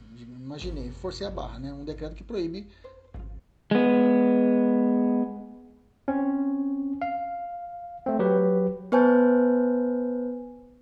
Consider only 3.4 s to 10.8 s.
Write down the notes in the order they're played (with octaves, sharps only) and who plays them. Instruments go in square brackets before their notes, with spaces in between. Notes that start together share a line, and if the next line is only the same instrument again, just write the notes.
[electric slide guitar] G#3 B3
[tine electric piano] C4 C#4
F5
A3 C4
F#3 G4 B4
[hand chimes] B3 B4 C5 G#5 A5 G6